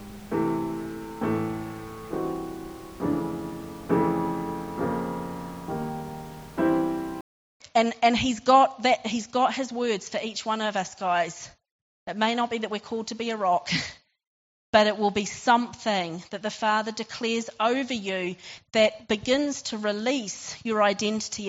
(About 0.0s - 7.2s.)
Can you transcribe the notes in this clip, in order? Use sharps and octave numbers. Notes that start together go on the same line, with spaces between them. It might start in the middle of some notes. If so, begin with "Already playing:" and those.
Already playing: G#2 G3
C3 E3 A3
A2 E3 A3
E3 G3 C4 D#4 F#4
F2 C#3 E3 A3 D4
F2 C#3 E3 A3
F2 C#3 F3 A#3
D#3 G3 A#3
E3 G3 C4 E4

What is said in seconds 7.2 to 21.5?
And, and he's got that, he's got his words for each one of us, guys. It may not be that we're called to be a rock. but it will be something that the Father declares over you that begins to release your identity